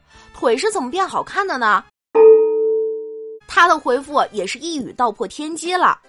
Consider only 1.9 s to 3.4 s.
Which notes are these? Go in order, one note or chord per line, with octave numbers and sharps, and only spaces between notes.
D#4 A4 A#5